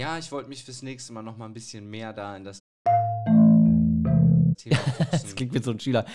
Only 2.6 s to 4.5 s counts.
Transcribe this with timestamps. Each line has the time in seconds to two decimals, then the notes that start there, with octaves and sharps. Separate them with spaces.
2.86 A2 F5
3.26 E3 A3
3.66 E2
4.05 C3 E3 G#3